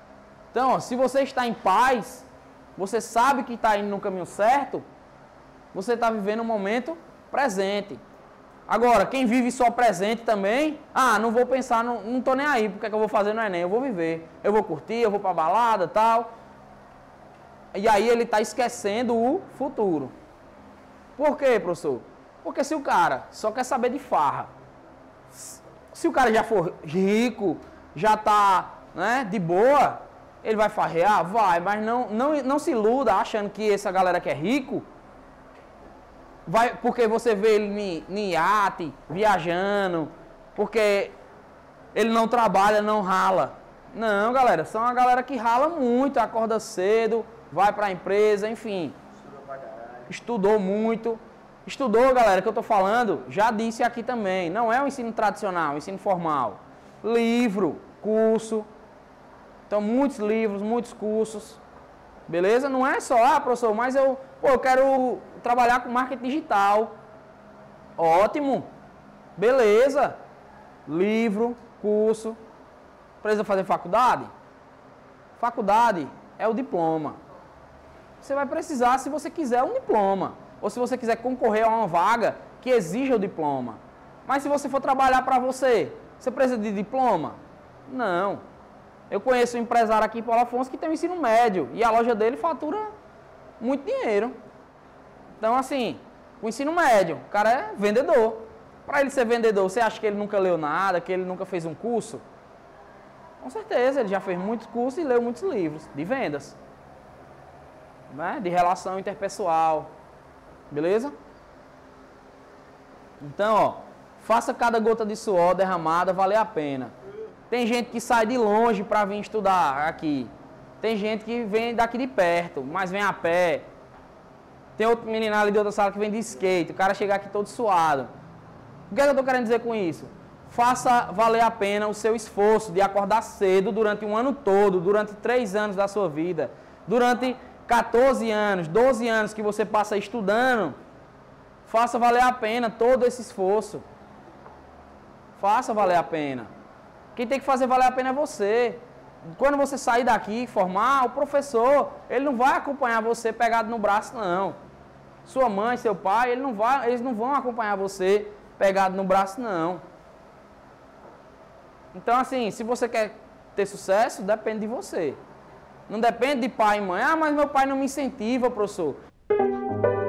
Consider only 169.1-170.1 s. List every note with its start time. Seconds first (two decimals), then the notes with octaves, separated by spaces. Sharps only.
169.30 G#4
169.39 B3 G4
169.69 G#2
169.84 B4 D5